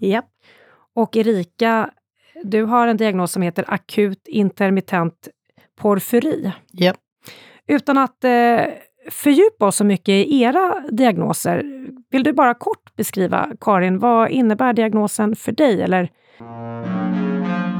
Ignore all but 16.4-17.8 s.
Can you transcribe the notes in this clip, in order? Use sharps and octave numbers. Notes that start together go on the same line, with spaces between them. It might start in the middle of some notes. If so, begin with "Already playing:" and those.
Already playing: A#2
A2 F#3 A#3 D4
C#3
F3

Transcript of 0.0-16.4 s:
Yep. Och Erika, du har en diagnos som heter akut intermittent porfyri. Yep. Utan att eh, fördjupa oss så mycket i era diagnoser, vill du bara kort beskriva, Karin, vad innebär diagnosen för dig? Eller